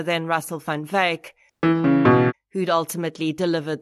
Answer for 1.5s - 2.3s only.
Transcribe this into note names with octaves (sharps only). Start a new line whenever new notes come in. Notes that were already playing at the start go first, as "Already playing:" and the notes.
E3
C#3
B2